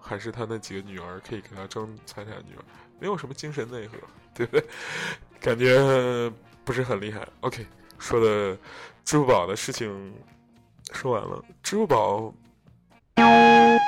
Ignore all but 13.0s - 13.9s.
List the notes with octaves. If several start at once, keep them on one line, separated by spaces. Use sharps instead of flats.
A#3 G#5